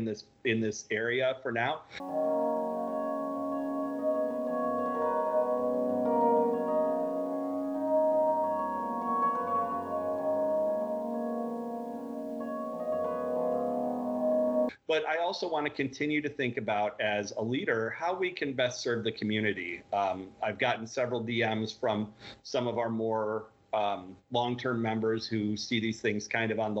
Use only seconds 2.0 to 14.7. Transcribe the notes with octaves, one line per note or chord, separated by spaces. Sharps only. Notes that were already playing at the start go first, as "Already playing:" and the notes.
Already playing: F#3 C#4
D#3
A#3
C#4
F#3
C#3
G#3 C#5
C#4
F3
G#2
C#4 C#5
B2 C#5
A#3 C#5
B2 D#5
G#3 C#5
B3 B4
F3 C#5
F#2 C#5
B3 C#5
B4
B2 A#4
B4
G#3
B2
C#4
G#2
F#3
G#2
A#3 A#4
B2 A#4
F#3 B4
B2 C#5
C#4 D#5
C#3
F#3 B4
C#3 G#4
F#4
C#4 G#4
G#2 F#4
F#3
D#4
G#2
D#4
B3 C#4
G#2 D#4
F#3 D#4
G#2 C#5
B3 C#5
A#2
C#5
F#3
C#5
A#2
F3 C#5
F#2 B4
C#5
C#3
F#2
G#3
G#2
D#3
G#2
C#4
A#2
G#3
A#2
B3 C#5
C#3
F3
C#3
C#4
A#2
G#3
A#2
G#3 C#5
B3
F3
D#5
F#2 C#5
G#3 B4
B3
F3
G#2
B3
D#3
G#3
D#3
C#4
B2